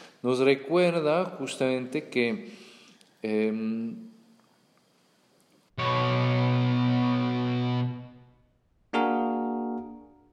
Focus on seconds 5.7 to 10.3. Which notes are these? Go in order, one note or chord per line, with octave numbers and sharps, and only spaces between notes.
B2 C#5
A#3 D4 F#4 G#4 A#4 F5